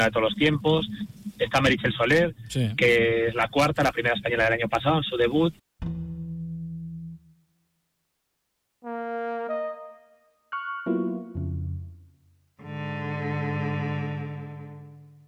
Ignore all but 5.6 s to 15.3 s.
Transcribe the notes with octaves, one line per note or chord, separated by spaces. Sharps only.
D#2 E3
A#3
D#5
C#6 F6 F#6
F#3 A#3 B3 E4 F4
F2 C#3
G#2 D3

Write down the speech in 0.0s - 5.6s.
de todos los tiempos, está Merichel Soler, sí. que es la cuarta, la primera española del año pasado en su debut